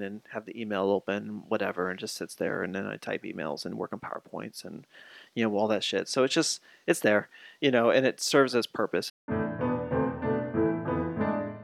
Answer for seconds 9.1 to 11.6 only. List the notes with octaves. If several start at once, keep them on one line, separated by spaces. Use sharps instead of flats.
A2 E3 A3 D4
E2 B2 B3 D4
E2 B2 A3 C4
B2 A3 D4
A2 E3 A3 E4
F2 E3 B3
A2 G#3 D4